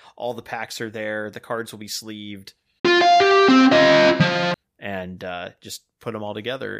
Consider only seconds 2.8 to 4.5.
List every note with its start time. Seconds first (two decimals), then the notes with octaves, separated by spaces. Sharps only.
2.85 F4
3.01 F5
3.20 G4
3.48 C4
3.72 F4 D#5
4.20 F3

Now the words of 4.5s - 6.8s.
and uh, just put them all together.